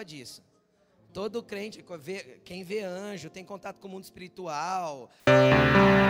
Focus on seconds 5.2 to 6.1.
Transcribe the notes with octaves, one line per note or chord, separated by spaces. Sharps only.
C3 D5
D2
G3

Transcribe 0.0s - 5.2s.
disso. Todo crente, quem vê anjo, tem contato com o mundo espiritual,